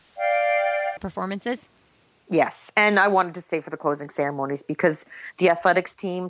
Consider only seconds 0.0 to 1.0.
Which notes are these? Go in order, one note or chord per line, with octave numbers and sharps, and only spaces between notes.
D5 F5 G5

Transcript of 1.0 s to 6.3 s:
performances. Yes, and I wanted to stay for the closing ceremonies because the athletics team,